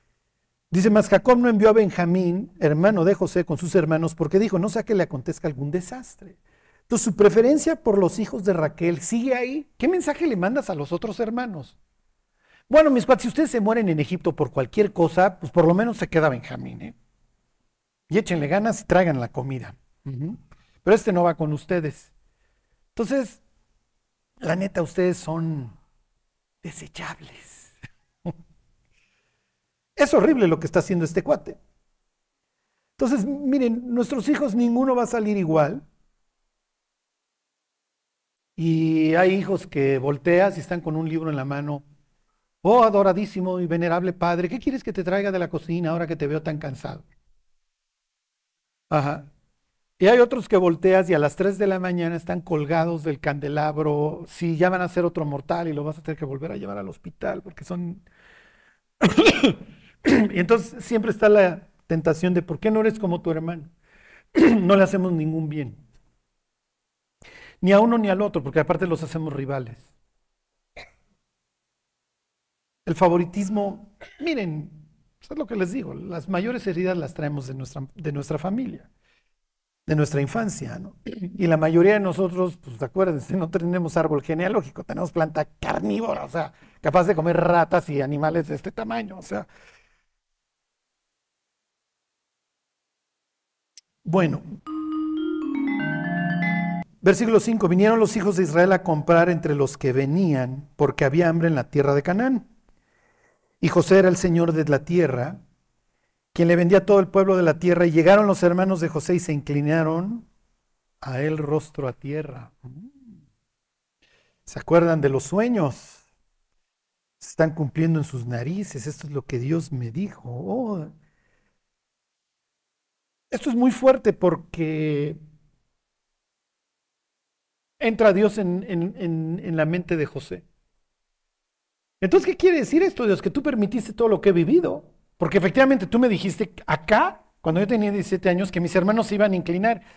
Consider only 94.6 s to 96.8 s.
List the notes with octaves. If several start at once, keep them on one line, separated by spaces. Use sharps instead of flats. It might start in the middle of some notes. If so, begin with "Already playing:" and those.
D#4
D#4
F4
C#4
A#3
G#3
D#3
F3
F3
D#3
F3
G#3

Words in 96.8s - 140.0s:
versículo 5, vinieron los hijos de Israel a comprar entre los que venían porque había hambre en la tierra de Canaán. Y José era el señor de la tierra, quien le vendía a todo el pueblo de la tierra. Y llegaron los hermanos de José y se inclinaron a él rostro a tierra. ¿Se acuerdan de los sueños? Se están cumpliendo en sus narices. Esto es lo que Dios me dijo. Oh. Esto es muy fuerte porque entra Dios en, en, la mente de José. Entonces, ¿qué quiere decir esto, Dios? Que tú permitiste todo lo que he vivido. Porque efectivamente tú me dijiste acá, cuando yo tenía 17 años, que mis hermanos se iban a inclinar.